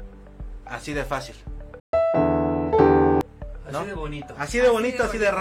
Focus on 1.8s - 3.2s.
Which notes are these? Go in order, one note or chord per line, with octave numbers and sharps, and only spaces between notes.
E5
E2 D3 E5
A4
E2 D3 G4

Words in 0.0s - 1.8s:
Así de fácil.